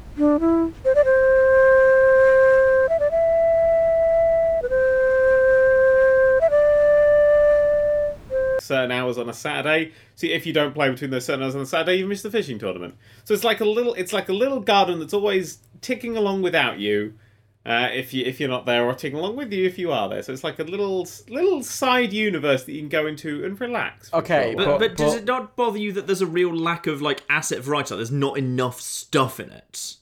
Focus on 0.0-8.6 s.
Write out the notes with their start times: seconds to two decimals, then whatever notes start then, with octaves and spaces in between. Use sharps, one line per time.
0.18 D4
0.40 E4
0.85 C5
0.95 D5
1.05 C5
2.89 E5
2.99 D5
3.11 E5
4.62 B4
4.70 C5
6.41 E5
6.50 D5
8.31 C5